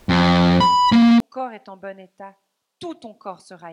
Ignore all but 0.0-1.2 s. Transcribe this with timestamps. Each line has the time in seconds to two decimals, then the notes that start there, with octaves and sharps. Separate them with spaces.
0.09 F2
0.60 B5
0.92 A#3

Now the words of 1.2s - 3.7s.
corps est en bon état, tout ton corps sera